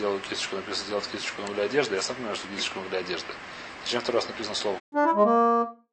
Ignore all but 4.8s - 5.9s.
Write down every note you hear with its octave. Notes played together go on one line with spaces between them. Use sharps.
D4
E4
G#3
A#3